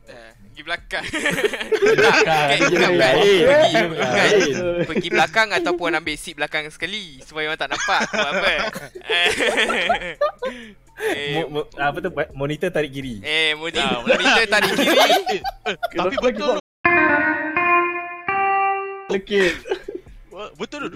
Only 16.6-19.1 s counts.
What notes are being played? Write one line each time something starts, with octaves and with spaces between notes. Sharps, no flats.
F4
D#4
D4
D#4
F4
G4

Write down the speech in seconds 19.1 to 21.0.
lekit? Betul tu.